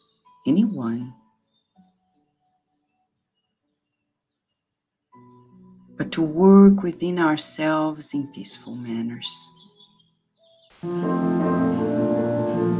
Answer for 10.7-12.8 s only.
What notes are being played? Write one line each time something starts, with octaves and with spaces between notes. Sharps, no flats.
F3
A3 C4 D#4
F3
A3 C4 D#4
A#2
A3 D4
A#2
A3 D4
A#2
F3 A3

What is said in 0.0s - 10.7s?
anyone, but to work within ourselves in peaceful manners.